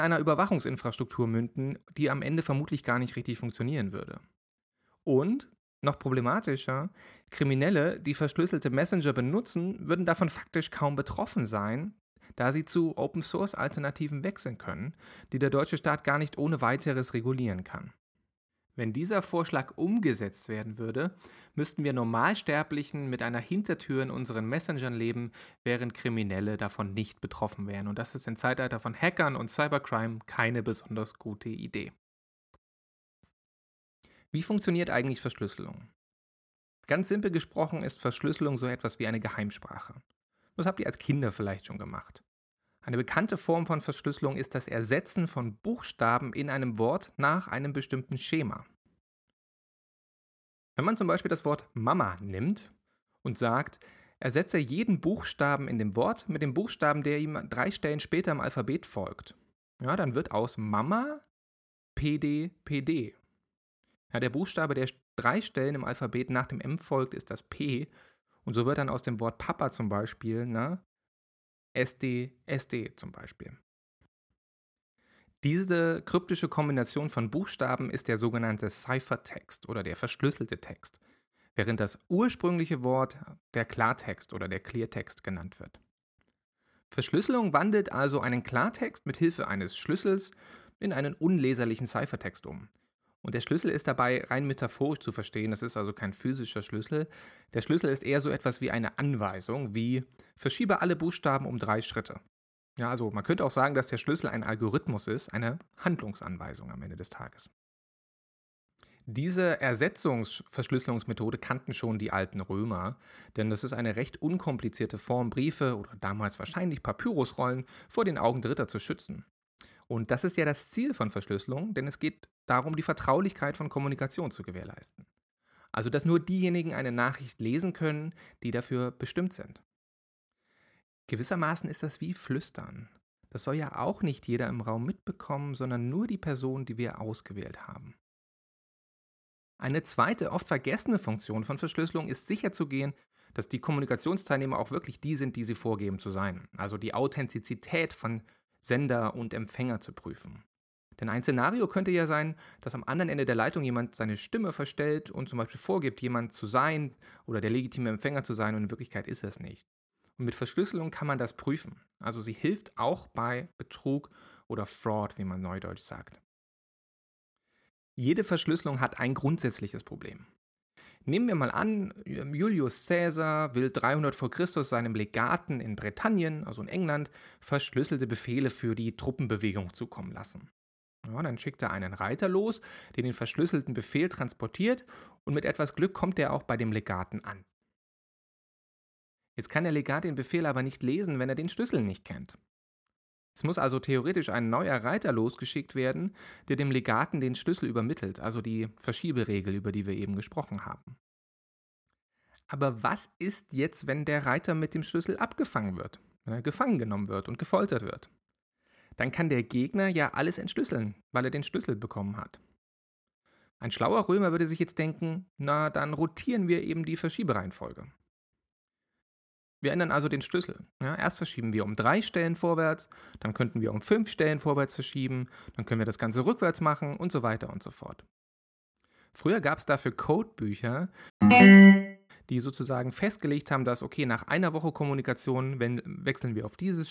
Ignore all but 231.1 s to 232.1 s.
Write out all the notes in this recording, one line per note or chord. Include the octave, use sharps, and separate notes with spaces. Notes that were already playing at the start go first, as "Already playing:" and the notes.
G#2
B3
G3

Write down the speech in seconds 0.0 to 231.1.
einer Überwachungsinfrastruktur münden, die am Ende vermutlich gar nicht richtig funktionieren würde. Und, noch problematischer, Kriminelle, die verschlüsselte Messenger benutzen, würden davon faktisch kaum betroffen sein, da sie zu Open-Source-Alternativen wechseln können, die der deutsche Staat gar nicht ohne weiteres regulieren kann. Wenn dieser Vorschlag umgesetzt werden würde, müssten wir Normalsterblichen mit einer Hintertür in unseren Messengern leben, während Kriminelle davon nicht betroffen wären. Und das ist im Zeitalter von Hackern und Cybercrime keine besonders gute Idee. Wie funktioniert eigentlich Verschlüsselung? Ganz simpel gesprochen ist Verschlüsselung so etwas wie eine Geheimsprache. Das habt ihr als Kinder vielleicht schon gemacht. Eine bekannte Form von Verschlüsselung ist das Ersetzen von Buchstaben in einem Wort nach einem bestimmten Schema. Wenn man zum Beispiel das Wort Mama nimmt und sagt, ersetze jeden Buchstaben in dem Wort mit dem Buchstaben, der ihm drei Stellen später im Alphabet folgt, ja, dann wird aus Mama PD PD. Ja, der Buchstabe, der drei Stellen im Alphabet nach dem M folgt, ist das P. Und so wird dann aus dem Wort Papa zum Beispiel ne, SD, SD zum Beispiel. Diese kryptische Kombination von Buchstaben ist der sogenannte Ciphertext oder der verschlüsselte Text, während das ursprüngliche Wort der Klartext oder der Cleartext genannt wird. Verschlüsselung wandelt also einen Klartext mit Hilfe eines Schlüssels in einen unleserlichen Ciphertext um. Und der Schlüssel ist dabei rein metaphorisch zu verstehen, das ist also kein physischer Schlüssel. Der Schlüssel ist eher so etwas wie eine Anweisung, wie verschiebe alle Buchstaben um drei Schritte. Ja, also man könnte auch sagen, dass der Schlüssel ein Algorithmus ist, eine Handlungsanweisung am Ende des Tages. Diese Ersetzungsverschlüsselungsmethode kannten schon die alten Römer, denn das ist eine recht unkomplizierte Form, Briefe oder damals wahrscheinlich Papyrusrollen vor den Augen Dritter zu schützen. Und das ist ja das Ziel von Verschlüsselung, denn es geht darum, die Vertraulichkeit von Kommunikation zu gewährleisten. Also, dass nur diejenigen eine Nachricht lesen können, die dafür bestimmt sind. Gewissermaßen ist das wie Flüstern. Das soll ja auch nicht jeder im Raum mitbekommen, sondern nur die Person, die wir ausgewählt haben. Eine zweite, oft vergessene Funktion von Verschlüsselung ist sicherzugehen, dass die Kommunikationsteilnehmer auch wirklich die sind, die sie vorgeben zu sein. Also die Authentizität von Sender und Empfänger zu prüfen. Denn ein Szenario könnte ja sein, dass am anderen Ende der Leitung jemand seine Stimme verstellt und zum Beispiel vorgibt, jemand zu sein oder der legitime Empfänger zu sein und in Wirklichkeit ist es nicht. Und mit Verschlüsselung kann man das prüfen. Also sie hilft auch bei Betrug oder Fraud, wie man neudeutsch sagt. Jede Verschlüsselung hat ein grundsätzliches Problem. Nehmen wir mal an, Julius Caesar will 300 vor Christus seinem Legaten in Britannien, also in England, verschlüsselte Befehle für die Truppenbewegung zukommen lassen. Ja, dann schickt er einen Reiter los, der den verschlüsselten Befehl transportiert und mit etwas Glück kommt er auch bei dem Legaten an. Jetzt kann der Legat den Befehl aber nicht lesen, wenn er den Schlüssel nicht kennt. Es muss also theoretisch ein neuer Reiter losgeschickt werden, der dem Legaten den Schlüssel übermittelt, also die Verschieberegel, über die wir eben gesprochen haben. Aber was ist jetzt, wenn der Reiter mit dem Schlüssel abgefangen wird, wenn er gefangen genommen wird und gefoltert wird? Dann kann der Gegner ja alles entschlüsseln, weil er den Schlüssel bekommen hat. Ein schlauer Römer würde sich jetzt denken, na, dann rotieren wir eben die Verschiebereihenfolge. Wir ändern also den Schlüssel. Ja, erst verschieben wir um drei Stellen vorwärts, dann könnten wir um fünf Stellen vorwärts verschieben, dann können wir das Ganze rückwärts machen und so weiter und so fort. Früher gab es dafür Codebücher,